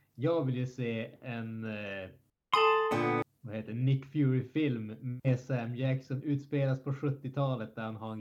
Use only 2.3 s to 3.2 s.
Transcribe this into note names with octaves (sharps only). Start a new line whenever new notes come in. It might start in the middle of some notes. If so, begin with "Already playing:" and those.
A4 G#5 A5 C6 D#6
A#2 D3 B3 G5